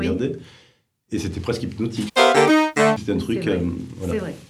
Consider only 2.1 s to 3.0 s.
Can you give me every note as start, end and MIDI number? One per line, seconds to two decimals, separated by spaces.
2.17 2.29 59
2.17 2.29 67
2.17 2.29 70
2.17 2.29 72
2.17 2.29 76
2.17 2.29 77
2.35 2.45 50
2.35 2.45 58
2.35 2.45 67
2.48 2.66 63
2.77 2.91 50
2.77 2.91 57